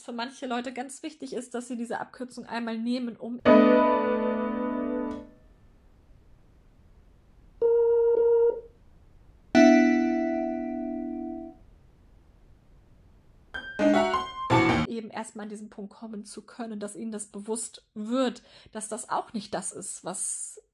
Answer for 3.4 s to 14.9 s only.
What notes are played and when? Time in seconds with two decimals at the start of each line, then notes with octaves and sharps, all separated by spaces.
3.45 A3 B3 D4 B4 D5 D#5
7.62 A#4
8.17 A#4
9.55 B3 D4 E4 E5 F#5 D7
13.54 G6
13.79 G#3 D4 D#4
13.94 F#4 E5 F#5 A#5
14.14 C6
14.50 A#1 E3 F#4 A5 D6 C#7
14.69 D#2 G5